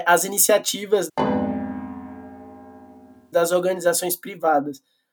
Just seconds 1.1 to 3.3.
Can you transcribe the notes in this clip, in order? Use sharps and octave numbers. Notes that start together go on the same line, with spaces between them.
B1 F2 G#2 D4 B4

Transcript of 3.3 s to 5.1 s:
das organizações privadas.